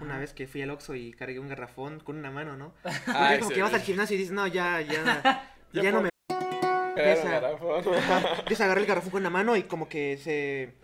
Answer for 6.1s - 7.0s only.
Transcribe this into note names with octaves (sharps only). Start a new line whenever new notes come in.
F#4
F#4
B4
F#4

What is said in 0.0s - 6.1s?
Una vez que fui al Oxxo y cargué un garrafón con una mano, ¿no? Ah, como que vas al gimnasio y dices, no, ya, ya, ya, puedo no me